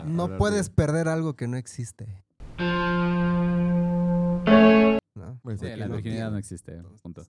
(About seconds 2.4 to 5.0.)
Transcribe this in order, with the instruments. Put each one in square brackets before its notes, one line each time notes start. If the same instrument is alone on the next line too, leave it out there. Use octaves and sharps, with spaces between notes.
[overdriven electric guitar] F3
[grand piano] A3 C#5 [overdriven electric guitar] C#4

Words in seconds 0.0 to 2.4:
No puedes de- perder algo que no existe.